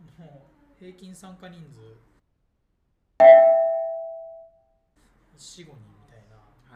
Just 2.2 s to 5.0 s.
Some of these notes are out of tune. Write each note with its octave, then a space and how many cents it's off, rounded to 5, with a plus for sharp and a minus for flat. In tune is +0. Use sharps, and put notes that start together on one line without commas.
E5 +0 G5 +0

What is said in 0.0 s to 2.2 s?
もう平均参加人数